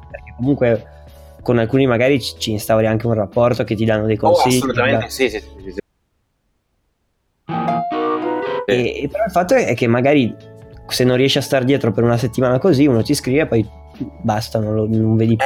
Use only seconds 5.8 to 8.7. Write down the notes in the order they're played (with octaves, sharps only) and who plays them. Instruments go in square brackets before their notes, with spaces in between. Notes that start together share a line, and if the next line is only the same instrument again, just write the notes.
[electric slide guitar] E3 F3 A#3 [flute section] G5 G#5 D#6
[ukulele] F5
[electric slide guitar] D#4 F#4 [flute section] A#4 C#6 D6
[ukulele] F4 [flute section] B4 A#5 B5
[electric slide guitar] G4 G#4 C5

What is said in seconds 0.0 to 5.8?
perché comunque con alcuni magari ci instauri anche un rapporto che ti danno dei oh, consigli. Oh, assolutamente, sì, sì, sì, sì.